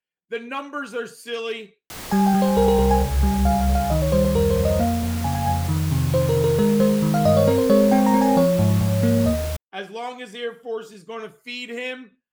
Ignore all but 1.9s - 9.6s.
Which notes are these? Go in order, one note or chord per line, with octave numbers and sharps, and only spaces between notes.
G3 G#5
G5
G3
C5
C2 A#4
A#4
C2 A#4
G#5
C#2
G3
C#2 F5
F5
C#2
F5
D#3 D#5
C#5
G3 C5
C5
F2 A#4
C5
F2
D#5
A#3 F5
F2
C#3 G#5
G#5
F2 G#5
D#3
C3
D#3 C5
A#4
D#3
A#4
G#3 A#4
G#3 C5
D#3
F5
G2 D#5
C#5
C4 A#4
C5
G#3 C#5
C4 G5
A#5
C4
G#5
F3 C#5
G#2
G#2
A#3
D#2 D#5